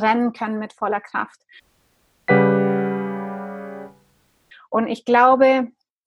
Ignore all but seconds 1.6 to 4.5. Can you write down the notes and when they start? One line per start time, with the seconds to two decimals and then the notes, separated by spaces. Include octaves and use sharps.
2.28 C#3 G3 G4 B4 F#5 B6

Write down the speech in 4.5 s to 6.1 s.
Und ich glaube,